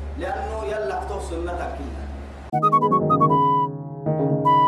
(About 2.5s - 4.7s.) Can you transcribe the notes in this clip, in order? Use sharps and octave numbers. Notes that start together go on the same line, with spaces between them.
D#3 F#5
G#3 D#6
B3 C#6
G#3 B5
F#3 C#6
D#3
C#3 D#6
D#3 C#6
C#3 B5
D#3
C#3
D#3
B5